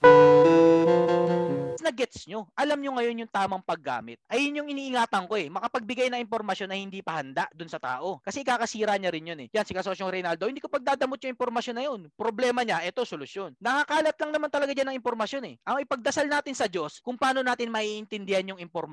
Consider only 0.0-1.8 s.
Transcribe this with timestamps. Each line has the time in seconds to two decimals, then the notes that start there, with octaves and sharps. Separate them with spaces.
0.03 D3 B4
0.44 E3
0.86 F3
1.07 F3
1.27 F3
1.48 C#3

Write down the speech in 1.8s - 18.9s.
na-gets niyo. Alam niyo ngayon yung tamang paggamit. Ayun yung iniingatan ko eh, makapagbigay ng impormasyon na hindi pa handa dun sa tao. Kasi kakasira niya rin yun eh. Yan, si kasosyong Reynaldo, hindi ko pagdadamot yung impormasyon na yun. Problema niya, ito solusyon. Nakakalat lang naman talaga dyan ng impormasyon eh. Ang ipagdasal natin sa Diyos kung paano natin maiintindihan yung impormasyon